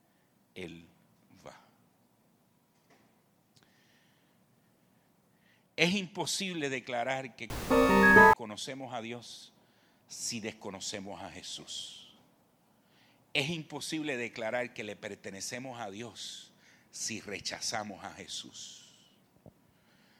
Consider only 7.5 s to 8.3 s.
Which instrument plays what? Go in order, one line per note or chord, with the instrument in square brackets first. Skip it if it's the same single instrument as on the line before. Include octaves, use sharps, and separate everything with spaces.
[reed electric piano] C4 A#4 D5 [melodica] A5 C#6 D#6
[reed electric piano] G3 A#5
[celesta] G#6
[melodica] E4 D#5 E5 [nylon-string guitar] A4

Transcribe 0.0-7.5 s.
Él va. Es imposible declarar que